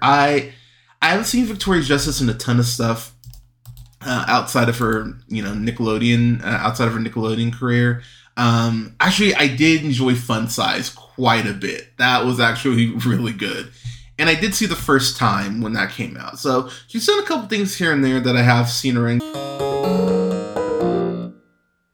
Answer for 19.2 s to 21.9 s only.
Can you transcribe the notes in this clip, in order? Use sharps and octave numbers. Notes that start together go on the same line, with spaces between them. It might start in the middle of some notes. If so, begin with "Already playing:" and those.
Already playing: D#4
C#3
C#3 G#4
G#4
F#3 A4
A#4
G#2 A#4
G#2
G#2 B4
A#4
A#1 F4
G4